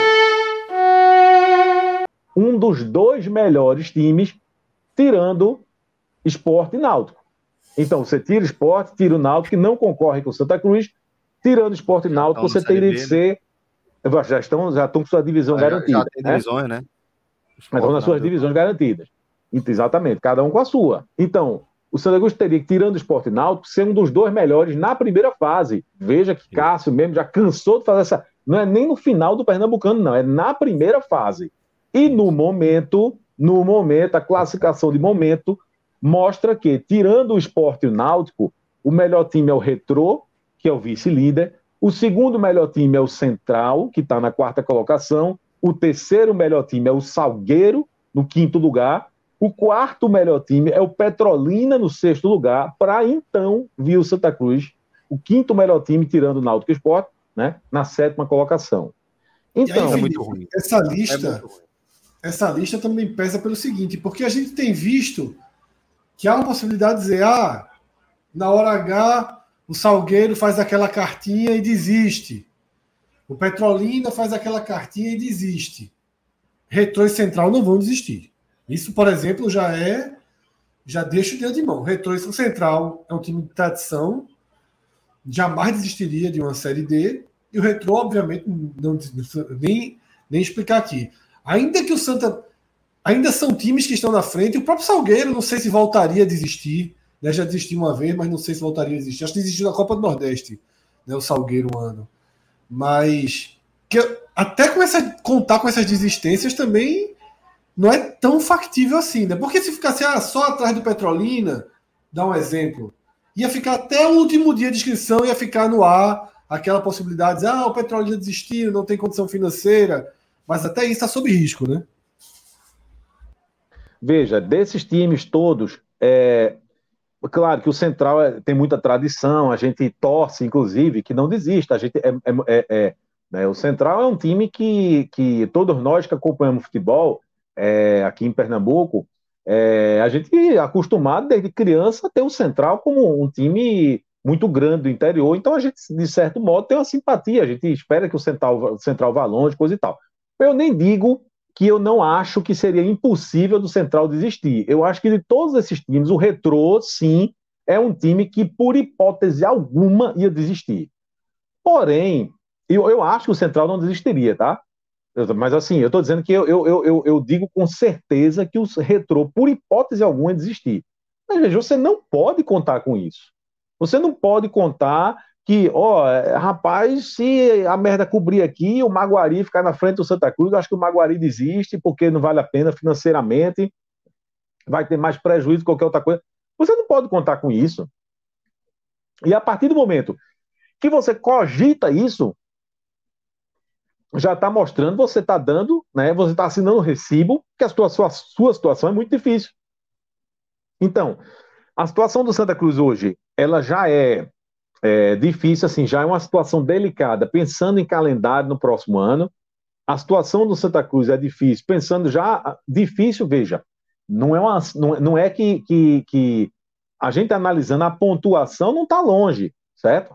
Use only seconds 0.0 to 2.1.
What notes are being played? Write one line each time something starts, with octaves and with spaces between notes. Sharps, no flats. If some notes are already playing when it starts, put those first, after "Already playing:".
Already playing: A4
F#4